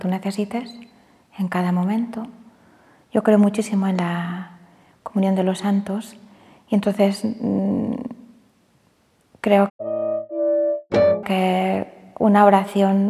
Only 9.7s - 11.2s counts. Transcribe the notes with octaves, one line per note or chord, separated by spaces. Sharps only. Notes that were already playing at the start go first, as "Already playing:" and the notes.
A2 D5 D#5
E4 D5
F#2 F3 G#3 G#4 D5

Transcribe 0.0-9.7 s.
tú necesites en cada momento. Yo creo muchísimo en la comunión de los santos y entonces mm, creo